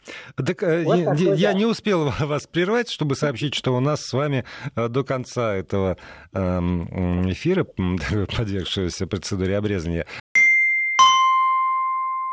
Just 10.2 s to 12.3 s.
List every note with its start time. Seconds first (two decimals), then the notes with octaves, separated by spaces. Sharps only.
10.35 C7
10.99 C6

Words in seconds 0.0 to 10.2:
Так э, вот я, такой, я да. не успел вас прервать, чтобы сообщить, что у нас с вами э, до конца этого эм, эфира, подвергшегося процедуре обрезания,